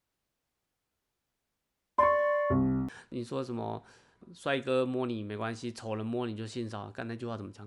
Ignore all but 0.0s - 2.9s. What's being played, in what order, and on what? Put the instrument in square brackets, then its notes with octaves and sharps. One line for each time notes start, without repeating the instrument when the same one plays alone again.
[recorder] D5 [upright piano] C6 C#6
[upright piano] C2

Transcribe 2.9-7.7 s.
你说什么？帅哥摸你没关系，丑人摸你就性骚扰。看那句话怎么讲？